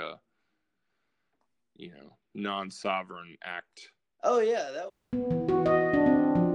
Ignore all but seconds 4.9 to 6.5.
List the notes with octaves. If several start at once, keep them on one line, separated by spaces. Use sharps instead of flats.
B3
E3
F#4
D#5
D4
C4
F3